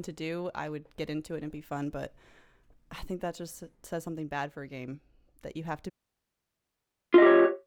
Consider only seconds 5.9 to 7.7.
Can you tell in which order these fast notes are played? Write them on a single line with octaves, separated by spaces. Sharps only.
F4 D#5 G4 C#5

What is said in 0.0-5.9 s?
to do, I would get into it and be fun. But I think that just says something bad for a game that you have to